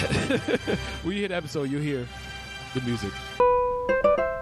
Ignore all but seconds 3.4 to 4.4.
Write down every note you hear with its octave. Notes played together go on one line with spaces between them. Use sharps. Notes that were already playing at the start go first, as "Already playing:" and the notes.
Already playing: B4
C5
B4 D5
C5 E5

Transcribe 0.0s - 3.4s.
when you hit episode, you'll hear the music.